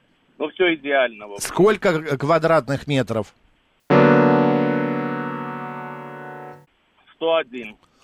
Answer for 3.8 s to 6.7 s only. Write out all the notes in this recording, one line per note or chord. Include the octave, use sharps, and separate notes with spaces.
D3 F#3 A#3 B3 D4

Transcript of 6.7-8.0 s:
101.